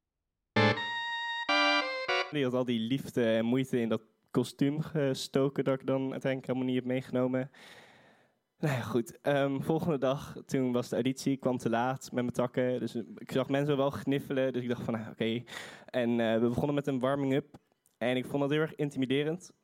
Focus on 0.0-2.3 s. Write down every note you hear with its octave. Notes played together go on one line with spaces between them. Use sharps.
A2 G#3 D4 A4 C5
A#5
D4 F5 G5 B5 D6
C5
F#4 B4 C#5 F5 D6